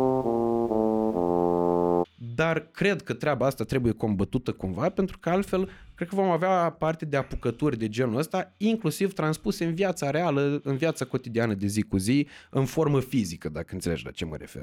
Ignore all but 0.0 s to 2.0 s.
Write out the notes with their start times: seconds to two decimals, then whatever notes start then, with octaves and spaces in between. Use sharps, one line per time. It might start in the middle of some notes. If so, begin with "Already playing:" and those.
Already playing: C3
0.24 A#2
0.69 A2
1.12 F2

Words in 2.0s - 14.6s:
dar cred că treaba asta trebuie combătută cumva, pentru că altfel cred că vom avea parte de apucături de genul ăsta, inclusiv transpuse în viața reală, în viața cotidiană de zi cu zi, în formă fizică, dacă înțelegi la ce mă refer.